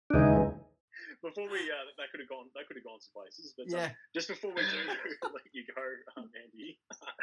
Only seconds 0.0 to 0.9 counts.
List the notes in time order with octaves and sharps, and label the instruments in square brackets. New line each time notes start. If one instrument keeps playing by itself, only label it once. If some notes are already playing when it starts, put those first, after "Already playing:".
[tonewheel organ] D4
D#2 C#3 E3 G#3 D#4